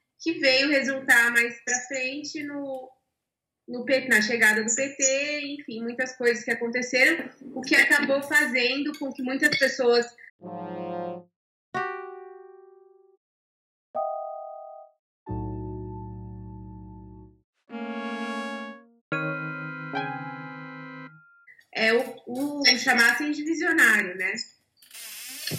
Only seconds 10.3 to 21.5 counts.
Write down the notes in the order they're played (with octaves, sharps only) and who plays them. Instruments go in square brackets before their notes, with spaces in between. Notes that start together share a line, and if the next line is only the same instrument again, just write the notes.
[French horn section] G#2 F3 F#3
[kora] F#4 G4
[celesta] D#5 E5 F#5 G5 D#6
[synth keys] B1 A2 F#3 D#4 F#4 A5
[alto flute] A3 [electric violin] A#3 [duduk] C#4 [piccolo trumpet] C#5
[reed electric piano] D#3 [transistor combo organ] C4 B4 [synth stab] C#5 [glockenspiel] F6 D#7
[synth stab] C#3 G5 G#5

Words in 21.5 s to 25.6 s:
é, o, o chamassem de visionário, né?